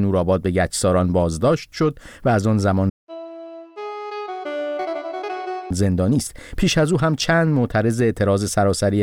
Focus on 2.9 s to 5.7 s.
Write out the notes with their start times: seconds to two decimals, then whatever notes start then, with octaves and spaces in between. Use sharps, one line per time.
3.09 E4
3.77 G#4
4.11 G#4
4.28 F#4
4.45 D4
4.79 F#4
4.87 E4
4.95 D4
5.04 E4
5.13 F#4
5.23 G#4
5.30 F#4
5.46 F#4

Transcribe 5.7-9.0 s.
زندانی است. پیش از او هم چند معترض اعتراض سراسری